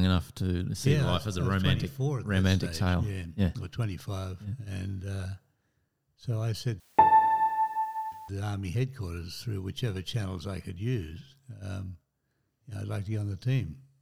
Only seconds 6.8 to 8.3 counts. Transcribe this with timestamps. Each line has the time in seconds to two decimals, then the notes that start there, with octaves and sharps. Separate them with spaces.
6.99 A5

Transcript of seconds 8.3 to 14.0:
to the Army headquarters through whichever channels I could use, um, you know, I'd like to get on the team.